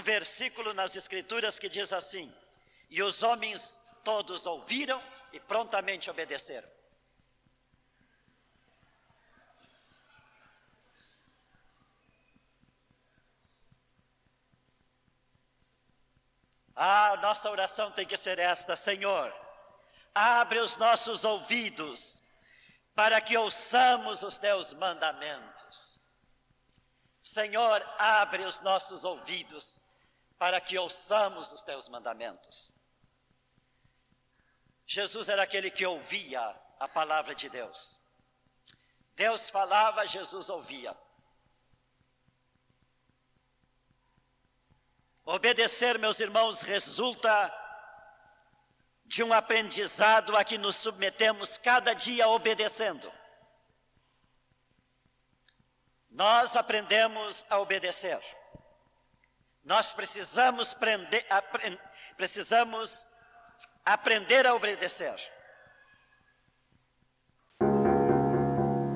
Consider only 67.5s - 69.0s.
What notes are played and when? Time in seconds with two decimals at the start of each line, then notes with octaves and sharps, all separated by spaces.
67.61 C#2 G#3
67.85 C#2
68.09 C#2
68.34 C#2
68.58 C#2